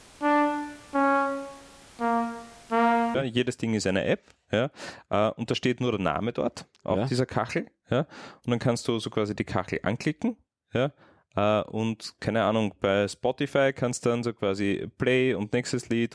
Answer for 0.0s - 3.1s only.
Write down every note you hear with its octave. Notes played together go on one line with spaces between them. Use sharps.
D4
C#4
A#3
A#3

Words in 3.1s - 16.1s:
Ja, jedes Ding ist eine App, ja, äh, und da steht nur der Name dort auf Ja. dieser Kachel, ja, und dann kannst du so quasi die Kachel anklicken, ja, äh, und keine Ahnung, bei Spotify kannst du dann so quasi Play und nächstes Lied